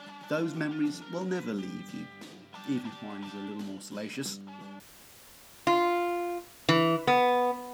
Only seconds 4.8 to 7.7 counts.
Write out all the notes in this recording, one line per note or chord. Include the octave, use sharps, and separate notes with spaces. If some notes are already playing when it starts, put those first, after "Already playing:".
F4
E3
B3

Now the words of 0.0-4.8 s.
Those memories will never leave you, even if mine is a little more salacious.